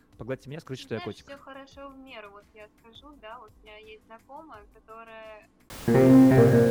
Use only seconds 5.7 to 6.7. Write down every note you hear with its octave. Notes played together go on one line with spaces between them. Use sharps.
A#2
C3
C3
A#2
A#2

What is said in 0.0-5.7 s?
Погладьте меня, скажите, что я котик. все хорошо в меру, вот я скажу, да, вот у меня есть знакомая, которая